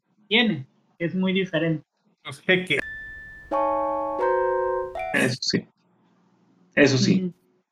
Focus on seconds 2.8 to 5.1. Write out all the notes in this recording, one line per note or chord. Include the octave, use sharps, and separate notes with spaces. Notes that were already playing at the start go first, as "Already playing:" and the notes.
A6
D#4 C#5 E5 G#5 A5 C#6
F#4 B4 C5 A#5 C6 G6
E5 F#5 D7